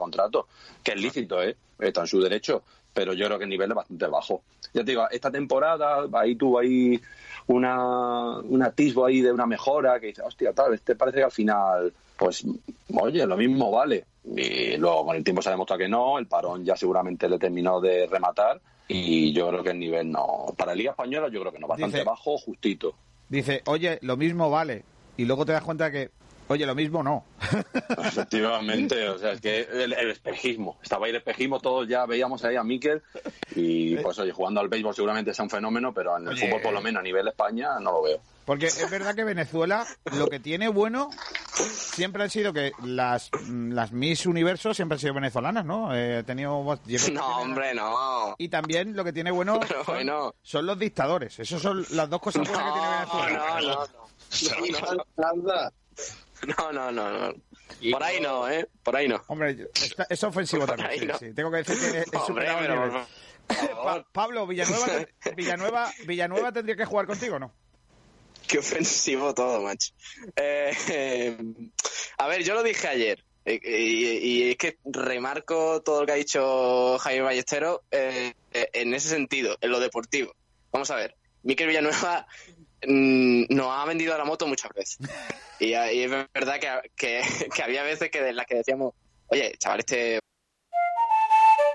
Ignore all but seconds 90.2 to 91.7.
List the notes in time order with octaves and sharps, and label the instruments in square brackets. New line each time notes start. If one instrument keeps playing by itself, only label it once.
[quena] F5
A#5
A5
A5
D5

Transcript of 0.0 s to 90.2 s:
contrato, que es lícito, ¿eh? Está en su derecho, pero yo creo que el nivel es bastante bajo. Ya te digo, esta temporada ahí tuvo ahí una, un atisbo ahí de una mejora que dice, hostia, tal, este parece que al final, pues, oye, lo mismo vale. Y luego con el tiempo se ha demostrado que no, el parón ya seguramente le terminó de rematar y yo creo que el nivel no. Para Liga Española yo creo que no, bastante Dice- bajo, justito. Dice, oye, lo mismo vale. Y luego te das cuenta que, oye, lo mismo no. Efectivamente, o sea, es que el, el espejismo, estaba ahí el espejismo, todos ya veíamos ahí a Miquel y pues oye, jugando al béisbol seguramente sea un fenómeno, pero en el Oye. fútbol por lo menos a nivel España no lo veo. Porque es verdad que Venezuela lo que tiene bueno siempre han sido que las, mm, las Miss Universo siempre han sido venezolanas, ¿no? Eh, he tenido... No, hombre, no. Y también lo que tiene bueno son, bueno. son los dictadores. Esas son las dos cosas buenas que tiene Venezuela. No, no, no. Anda. No, no, no, no. Por ahí no, ¿eh? Por ahí no. Hombre, está- es ofensivo Por también. ahí sí, no. sí. Tengo que decir que es Hombre, pero. Pa- Pablo, Villanueva, Villanueva, Villanueva tendría que jugar contigo, ¿no? Qué ofensivo todo, macho. Eh, eh, a ver, yo lo dije ayer. eh, Y, y es que remarco todo lo que ha dicho Jaime Ballesteros eh, eh, en ese sentido, en lo deportivo. Vamos a ver, Miquel Villanueva nos ha vendido la moto muchas veces. Y, y es verdad que, que, que había veces que de las que decíamos, oye, chaval, este,